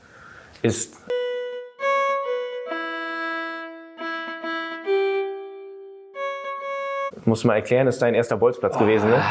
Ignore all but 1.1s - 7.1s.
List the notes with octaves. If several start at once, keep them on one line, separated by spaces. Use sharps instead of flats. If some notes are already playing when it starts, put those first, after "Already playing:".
Already playing: B4
C#5
B4
E4
E4
E4
G4
C#5
C#5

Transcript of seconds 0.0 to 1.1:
Ist,